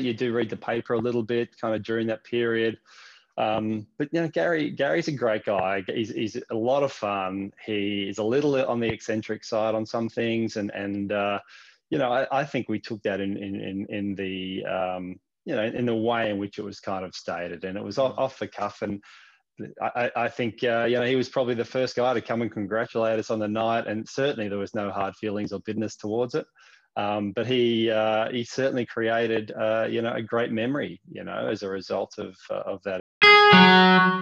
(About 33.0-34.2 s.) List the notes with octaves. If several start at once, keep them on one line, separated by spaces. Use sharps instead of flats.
G#4
F#3